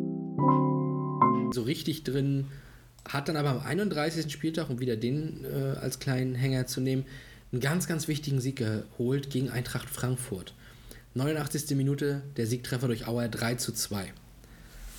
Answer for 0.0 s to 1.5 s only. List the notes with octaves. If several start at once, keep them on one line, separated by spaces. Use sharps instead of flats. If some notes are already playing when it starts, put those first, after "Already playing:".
Already playing: E3 G3 C4
D3 F#3 C4 B5
C6
B5
B2 A3 C4 C6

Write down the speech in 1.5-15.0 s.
so richtig drin. Hat dann aber am 31. Spieltag, um wieder den äh, als kleinen Hänger zu nehmen, einen ganz, ganz wichtigen Sieg geholt gegen Eintracht Frankfurt. 89. Minute, der Siegtreffer durch Auer 3 zu 2.